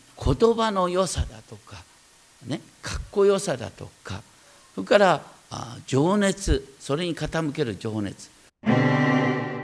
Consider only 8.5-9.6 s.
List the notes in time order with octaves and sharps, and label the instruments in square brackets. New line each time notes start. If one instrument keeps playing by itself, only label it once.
[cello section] B2 D3 C4 G4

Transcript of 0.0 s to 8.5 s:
言葉の良さだとか、ね、かっこよさだとかそれから情熱それに傾ける情熱。